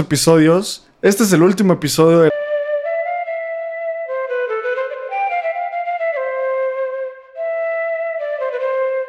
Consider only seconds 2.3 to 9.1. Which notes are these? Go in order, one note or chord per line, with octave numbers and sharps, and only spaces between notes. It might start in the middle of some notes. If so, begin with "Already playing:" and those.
Already playing: D5
E5
F5
E5
C5
B4
A4
B4
C5
D5
C5
G5
F5
E5
F5
F5
F5
E5
D5
C5
E5
D5
C5
B4
C5